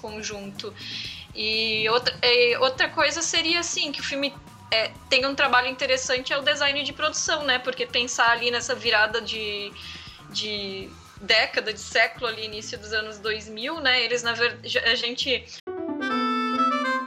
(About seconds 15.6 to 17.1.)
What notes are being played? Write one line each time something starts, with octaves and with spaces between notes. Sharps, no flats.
F#4
E4
D4
C4 G4
B3 A4
C4 E5
D5
C5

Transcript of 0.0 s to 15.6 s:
conjunto. E outra, é, outra coisa seria, assim, que o filme é, tem um trabalho interessante é o design de produção, né? Porque pensar ali nessa virada de, de década, de século ali, início dos anos 2000, né? Eles, na verdade, a gente